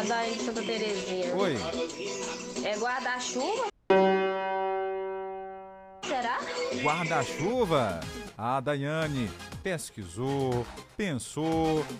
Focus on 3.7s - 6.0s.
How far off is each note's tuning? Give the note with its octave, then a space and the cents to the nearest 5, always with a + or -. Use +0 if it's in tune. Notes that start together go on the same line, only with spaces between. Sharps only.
G3 -45